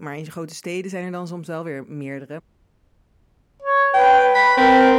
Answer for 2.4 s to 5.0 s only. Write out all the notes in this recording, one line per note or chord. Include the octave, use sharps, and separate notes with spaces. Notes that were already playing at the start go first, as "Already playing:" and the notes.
C#5
B4 G5
B5
C4 A#4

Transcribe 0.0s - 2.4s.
Maar in grote steden zijn er dan soms wel weer meerdere.